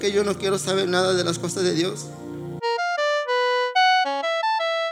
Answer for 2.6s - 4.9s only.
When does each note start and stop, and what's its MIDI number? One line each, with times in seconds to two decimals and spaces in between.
2.62 2.77 70
2.78 2.93 77
2.98 3.21 74
3.27 3.68 71
3.76 4.02 78
4.05 4.18 61
4.23 4.38 76
4.43 4.59 81
4.60 4.88 76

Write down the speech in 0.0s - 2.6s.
que yo no quiero saber nada de las cosas de Dios.